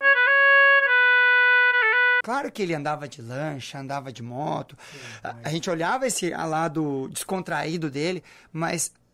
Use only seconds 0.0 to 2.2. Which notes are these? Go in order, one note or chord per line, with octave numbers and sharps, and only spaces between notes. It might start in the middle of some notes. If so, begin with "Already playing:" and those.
C#5
B4
C#5
C#5
B4
B4
A4
B4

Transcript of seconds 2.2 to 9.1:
Claro que ele andava de lancha, andava de moto. Sim, a, a, gente olhava esse lado descontraído dele, mas.